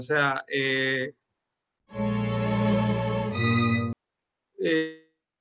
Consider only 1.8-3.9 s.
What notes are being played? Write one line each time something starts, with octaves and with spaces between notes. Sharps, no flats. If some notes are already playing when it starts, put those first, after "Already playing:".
A#1 G#3 A4 C#5
G2 A#2 D#6 B6